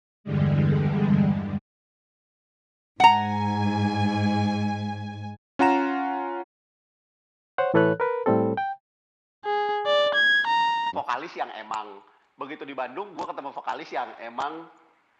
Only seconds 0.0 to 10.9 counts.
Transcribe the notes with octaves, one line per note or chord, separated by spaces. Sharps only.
E2 G2 D3 G3 G#3
G#2 F#5 G#5 A#5
C#4 F4 F#5 A#5 E7
C5 C#5 F#5
A2 E3 A4 B4 C#5 F#6
A#4 B4
A2 G3 C4 A4
G5
G#4
D5
G#6
A#5